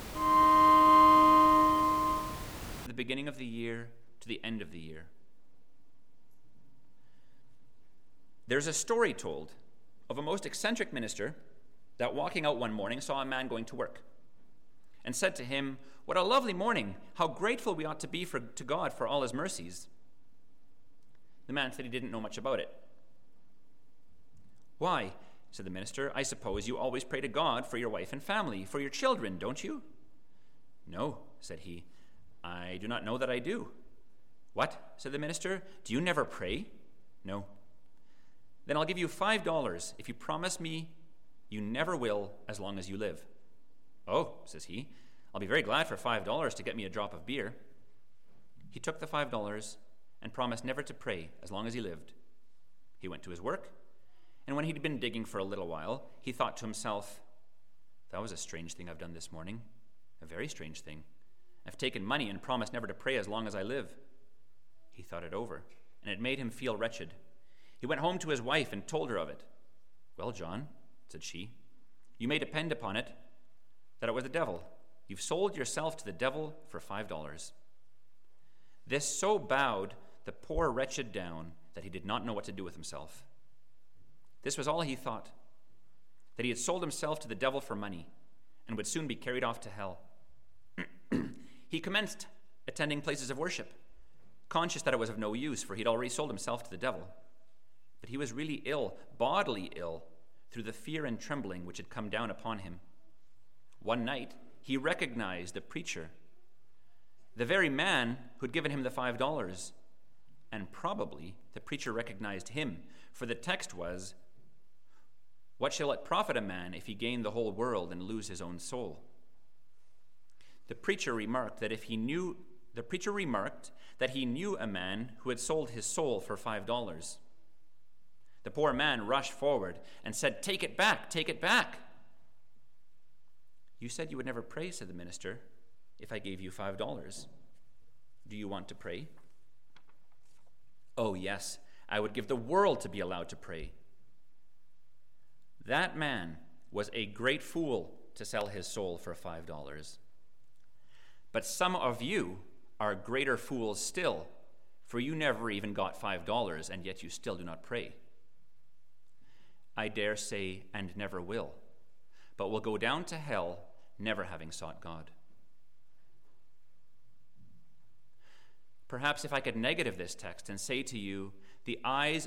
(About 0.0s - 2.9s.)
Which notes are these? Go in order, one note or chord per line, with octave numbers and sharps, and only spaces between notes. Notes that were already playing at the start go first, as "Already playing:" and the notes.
D#4 C6